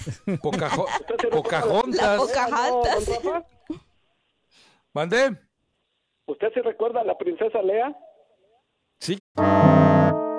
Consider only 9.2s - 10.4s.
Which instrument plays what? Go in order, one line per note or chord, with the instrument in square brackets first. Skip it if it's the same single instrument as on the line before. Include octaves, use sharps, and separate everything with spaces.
[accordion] G2 [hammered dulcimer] A3 D#4
[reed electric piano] D#3 F#3 C4